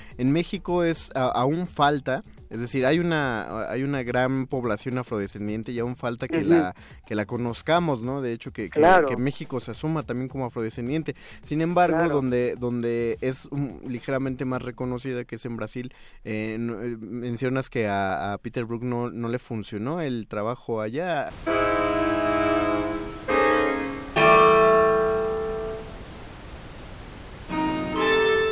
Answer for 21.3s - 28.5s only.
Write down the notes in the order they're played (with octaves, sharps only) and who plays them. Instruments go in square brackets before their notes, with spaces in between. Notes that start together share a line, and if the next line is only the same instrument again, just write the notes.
[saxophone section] G#2 E4
A#3 C#4 D#4 G#4 A4 C5
[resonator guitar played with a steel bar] E2 G3 A3 G4
[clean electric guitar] F#2 C3 [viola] D#4
[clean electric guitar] D2 G4 C6 [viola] A4 A5